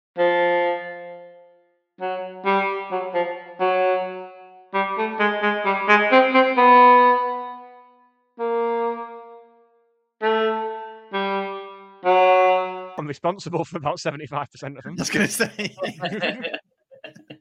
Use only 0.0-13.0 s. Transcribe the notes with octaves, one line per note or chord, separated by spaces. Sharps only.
F3
F#3
G3
F#3
F3
F#3
G3
A3
G#3
G#3
G3
G#3
C4
C4
B3
A#3
A3
G3
F#3